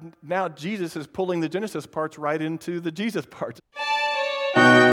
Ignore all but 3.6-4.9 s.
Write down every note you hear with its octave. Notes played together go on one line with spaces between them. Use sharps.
D5 A5
C#5
B2 D#4 F#4 G5 G6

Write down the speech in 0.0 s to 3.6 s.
now Jesus is pulling the Genesis parts right into the Jesus parts.